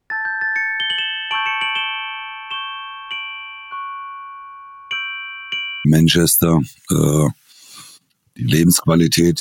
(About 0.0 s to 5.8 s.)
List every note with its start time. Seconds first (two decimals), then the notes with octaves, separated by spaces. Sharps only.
0.10 A5 E6 G6 A6
0.25 G6
0.41 A6
0.56 A6 C#7
0.80 G7
0.90 F#7
0.98 E7 G7
1.31 A5 C#6 E6 G6 D7 F#7
1.46 C#7 E7
1.61 D7 F#7
1.75 E7 G7
2.51 C#6 G6 E7 G7
3.11 D7 F#7
3.71 C#6 F#6
4.91 C#6 E6 G6 D7 F#7
5.52 D7 F#7